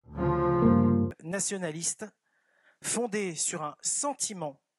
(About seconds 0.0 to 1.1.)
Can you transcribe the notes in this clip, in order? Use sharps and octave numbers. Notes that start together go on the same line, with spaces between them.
D2 C#3 F3
G2 A#3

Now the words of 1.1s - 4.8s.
nationaliste fondée sur un sentiment